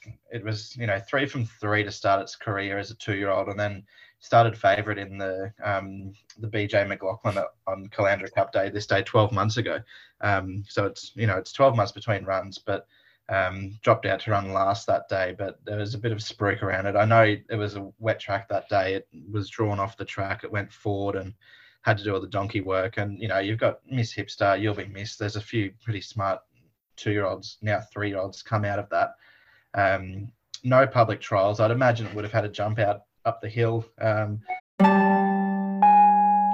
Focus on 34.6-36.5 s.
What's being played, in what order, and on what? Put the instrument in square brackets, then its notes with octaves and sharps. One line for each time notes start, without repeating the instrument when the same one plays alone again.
[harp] G3 A5
[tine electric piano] G#5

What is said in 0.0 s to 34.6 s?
it was you know three from three to start its career as a two-year-old, and then started favourite in the um, the BJ McLachlan on Caloundra Cup Day this day 12 months ago. Um, so it's you know it's 12 months between runs, but um, dropped out to run last that day, but there was a bit of spruik around it. I know it was a wet track that day. It was drawn off the track. It went forward and had to do all the donkey work. And you know, you've got Miss Hipster, you'll be missed. There's a few pretty smart two-year-olds now, three-year-olds come out of that. Um, no public trials. I'd imagine it would have had a jump out up the hill um,